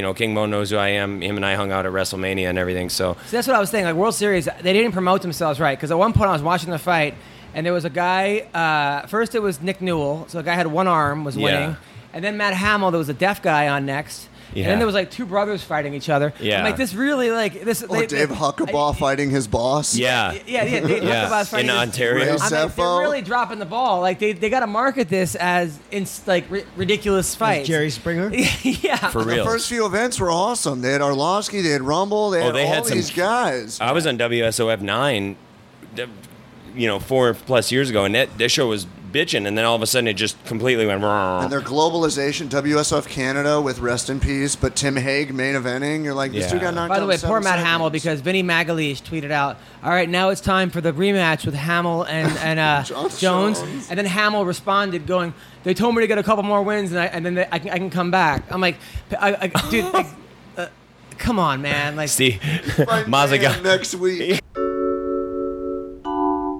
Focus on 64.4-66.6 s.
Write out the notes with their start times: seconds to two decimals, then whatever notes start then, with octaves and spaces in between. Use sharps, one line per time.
64.55 C#4 F#4 A4 C#5 E6
66.05 D4 F#4 F5 G5 A5 B5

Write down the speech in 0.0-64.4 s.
You know, King Mo knows who I am. Him and I hung out at WrestleMania and everything. So See, that's what I was saying. Like World Series, they didn't promote themselves right because at one point I was watching the fight, and there was a guy. Uh, first, it was Nick Newell, so a guy had one arm was Yeah. winning, and then Matt Hamill, there was a deaf guy on next, and then there was like two brothers fighting each other. I'm Yeah. like this really like this. Or they- Oh, Dave they- Huckaba fighting his boss. yeah, Yeah, yeah, Dave Yeah. Huckaba's fighting In this- Ontario. Ray I'm like, they're really dropping the ball. Like they, they got to market this as in, like ri- ridiculous fights. Jerry Springer. yeah, for real. The first few events were awesome. They had Arlovsky, they had Rumble, they Oh, had they all had some- these guys. I was on WSOF nine, the- you know, four plus years ago, and that, that show was bitching, and then all of a sudden it just completely went wrong. and their globalization, WSF Canada with Rest in Peace, but Tim Hague main eventing. You're like, this Yeah. dude got knocked By the way, poor seven Matt Hamill because Vinny Magalhães tweeted out, "All right, now it's time for the rematch with Hamill and and uh, Jones. Jones. And then Hamill responded, going, "They told me to get a couple more wins, and I, and then they, I, can, I can come back." I'm like, I, I, dude, like, come on, man, like, See, Fight Mazaga- Man next week.